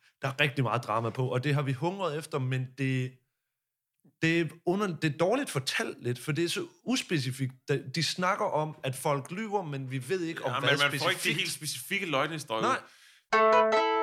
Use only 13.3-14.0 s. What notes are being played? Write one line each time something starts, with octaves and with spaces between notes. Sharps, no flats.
A3 A4
B4
E4 A4 E5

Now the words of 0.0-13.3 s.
der er rigtig meget drama på, og det har vi hungret efter, men det, det, er, under, det er dårligt fortalt lidt, for det er så uspecifikt. De- snakker om, at folk lyver, men vi ved ikke om Ja, hvad men man får specifikt. ikke de helt specifikke løgnhistorier. Nej. ud.